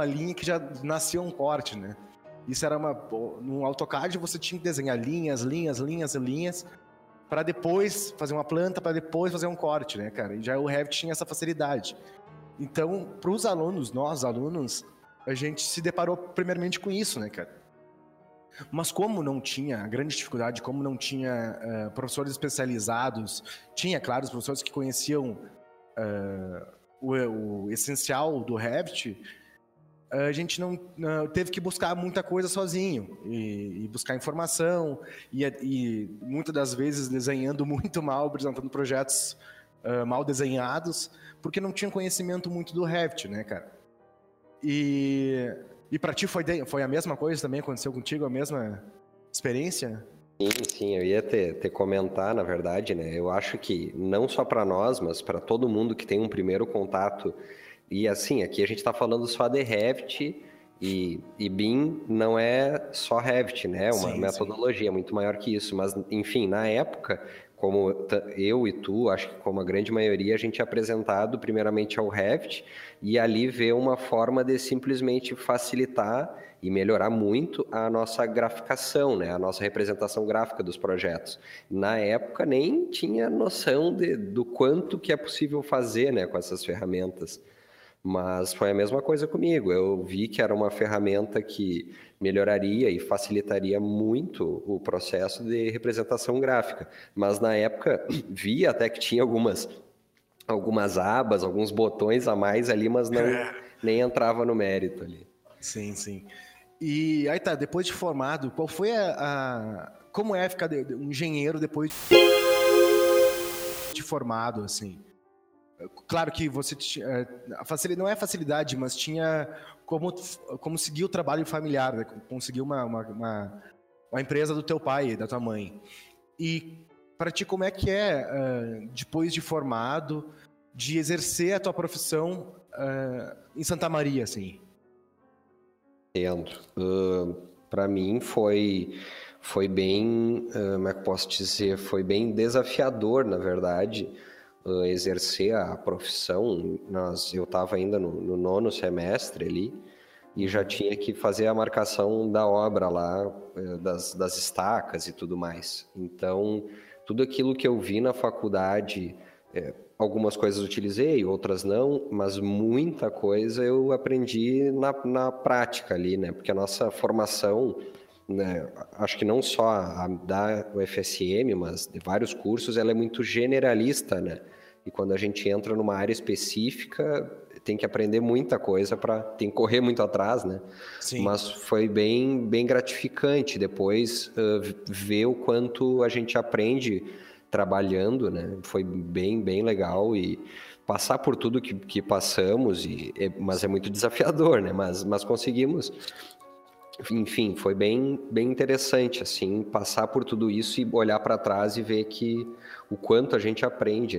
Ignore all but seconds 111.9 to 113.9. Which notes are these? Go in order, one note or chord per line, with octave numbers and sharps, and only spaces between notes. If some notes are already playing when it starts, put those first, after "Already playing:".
F4 G#4 C5